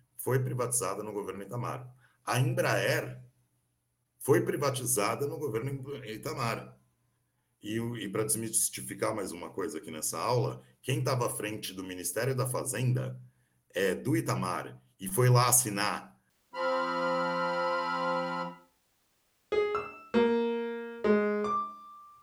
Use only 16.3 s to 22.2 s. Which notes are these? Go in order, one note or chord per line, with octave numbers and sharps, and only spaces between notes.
F3 C4 B5 F6
G#4
E6
A#3
G#3
D6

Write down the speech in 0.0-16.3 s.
foi privatizada no governo Itamar. A Embraer foi privatizada no governo Itamar. E, e para desmistificar mais uma coisa aqui nessa aula, quem estava à frente do Ministério da Fazenda é do Itamar e foi lá assinar